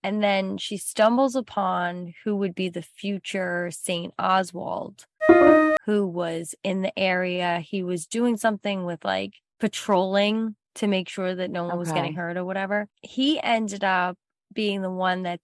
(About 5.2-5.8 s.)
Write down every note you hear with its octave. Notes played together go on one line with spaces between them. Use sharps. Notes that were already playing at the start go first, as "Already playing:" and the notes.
Already playing: D#5
F4
D4
D#4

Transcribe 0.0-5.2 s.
and then she stumbles upon who would be the future Saint Oswald,